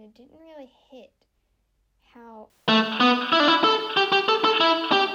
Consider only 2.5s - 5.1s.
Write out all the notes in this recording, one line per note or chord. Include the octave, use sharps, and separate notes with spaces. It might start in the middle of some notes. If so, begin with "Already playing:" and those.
A3
B3
E4
D4
E4
A4
G4
G4
A4
A4
E4
G4